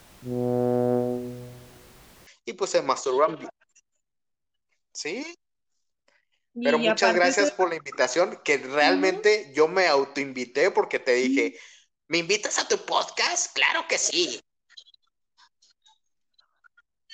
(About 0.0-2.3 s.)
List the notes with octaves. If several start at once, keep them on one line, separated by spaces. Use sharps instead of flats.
B2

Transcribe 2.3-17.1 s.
y pues se masturban bien. Sí, pero y muchas gracias por la invitación, que realmente yo me autoinvité porque te dije, ¿me invitas a tu podcast? Claro que sí.